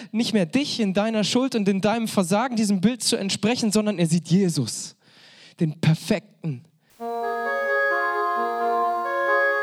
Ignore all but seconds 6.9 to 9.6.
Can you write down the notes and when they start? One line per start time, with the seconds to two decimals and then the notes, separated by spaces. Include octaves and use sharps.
7.00 A#3
7.22 G#4
7.45 C#5
7.68 G#4
7.91 F4
8.14 G#4
8.36 A#3
8.60 F4
8.82 F4
9.04 C#5
9.27 G#4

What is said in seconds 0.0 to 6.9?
nicht mehr dich in deiner Schuld und in deinem Versagen, diesem Bild zu entsprechen, sondern er sieht Jesus, den perfekten,